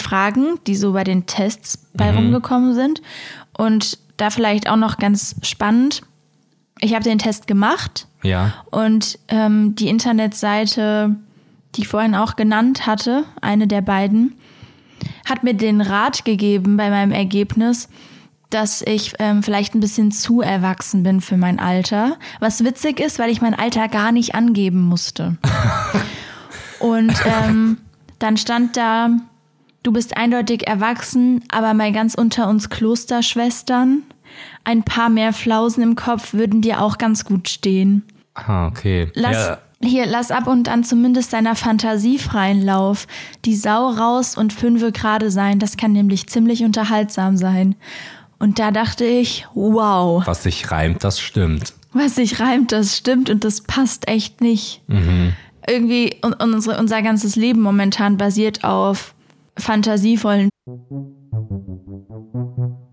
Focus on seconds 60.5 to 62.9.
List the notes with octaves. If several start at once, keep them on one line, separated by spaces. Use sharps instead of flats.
B2
C#3
A2
G2
F#2
G2
A2
B2
B2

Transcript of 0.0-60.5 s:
Fragen, die so bei den Tests bei rumgekommen sind. Und da vielleicht auch noch ganz spannend. Ich habe den Test gemacht Ja. und ähm, die Internetseite, die ich vorhin auch genannt hatte, eine der beiden, hat mir den Rat gegeben bei meinem Ergebnis, dass ich ähm, vielleicht ein bisschen zu erwachsen bin für mein Alter. Was witzig ist, weil ich mein Alter gar nicht angeben musste. Und ähm, dann stand da, du bist eindeutig erwachsen, aber mal ganz unter uns Klosterschwestern. Ein paar mehr Flausen im Kopf würden dir auch ganz gut stehen. Ah, okay. Lass, ja. Hier, lass ab und an zumindest deiner Fantasie freien Lauf. Die Sau raus und fünfe gerade sein, das kann nämlich ziemlich unterhaltsam sein. Und da dachte ich, wow, Was sich reimt, das stimmt. was sich reimt, das stimmt und das passt echt nicht. Irgendwie, und, und unsere, unser ganzes Leben momentan basiert auf fantasievollen